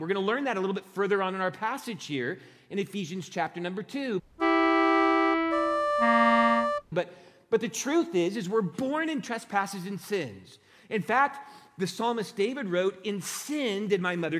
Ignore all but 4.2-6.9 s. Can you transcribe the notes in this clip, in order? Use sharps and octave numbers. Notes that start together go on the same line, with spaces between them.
E4 G4
D5
A#3